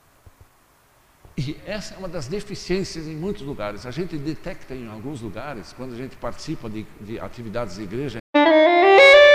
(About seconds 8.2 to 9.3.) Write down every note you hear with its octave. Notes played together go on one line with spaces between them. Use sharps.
D4
E4
D#4
F4
G4
C#5
D5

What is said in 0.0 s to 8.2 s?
E essa é uma das deficiências em muitos lugares. A gente detecta em alguns lugares, quando a gente participa de, de atividades de igreja